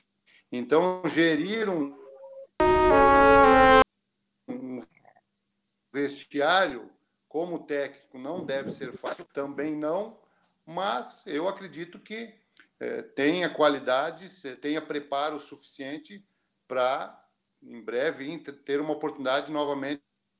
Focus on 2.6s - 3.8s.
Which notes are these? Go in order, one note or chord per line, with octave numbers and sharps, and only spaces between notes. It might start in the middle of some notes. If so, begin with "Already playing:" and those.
Already playing: D#4 F#4
C#4 A4
C4